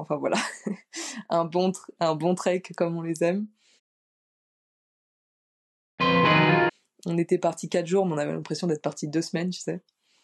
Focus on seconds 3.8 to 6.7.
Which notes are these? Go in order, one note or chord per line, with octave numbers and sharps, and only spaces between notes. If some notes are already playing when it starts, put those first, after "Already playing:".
F2 B4 C6
D#3 F#3 F#4 G#4 A#4 B4
F4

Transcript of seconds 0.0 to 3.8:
Enfin voilà, un bon trek comme on les aime.